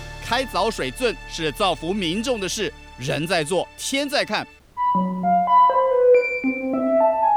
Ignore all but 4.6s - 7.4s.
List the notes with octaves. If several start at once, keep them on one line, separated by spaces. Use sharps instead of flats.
B5
F#3
F5
B5
C5
B4
D7
C4
E5
A5
G#5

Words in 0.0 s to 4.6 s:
开凿水圳是造福民众的事，人在做，天在看。